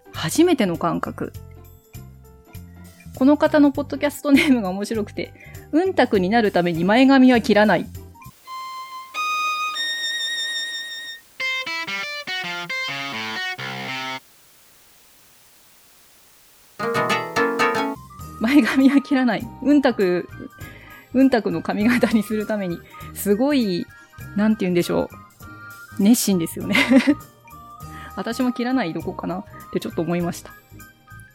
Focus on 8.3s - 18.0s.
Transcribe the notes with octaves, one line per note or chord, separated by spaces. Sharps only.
C6
D#6
A#6
C5
E4
G3
D5
F#4
F3
C5
C#3
A2
F#4
C2
C3
G#3 A#3
B2 E3 G#3 F#4
G#4 A4 D5 E5 F#5 A#5
F#3 A#3 C#4 E4 F4 A4
A3 B3 C4 A#4 C#5 E5
A3 C#4 G#5